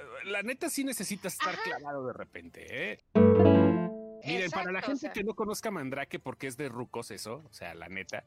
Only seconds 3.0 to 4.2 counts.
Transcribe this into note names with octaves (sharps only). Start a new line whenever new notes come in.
G2 A3
G2 F4
C#4 E4
F3